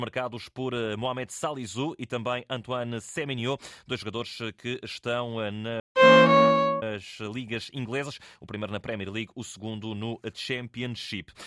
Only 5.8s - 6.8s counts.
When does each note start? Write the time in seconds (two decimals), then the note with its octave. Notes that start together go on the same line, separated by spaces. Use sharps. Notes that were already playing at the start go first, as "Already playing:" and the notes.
5.98 E3 A#3 C#4 C5
6.28 C#5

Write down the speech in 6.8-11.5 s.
nas ligas inglesas, o primeiro na Premier League, o segundo no Championship.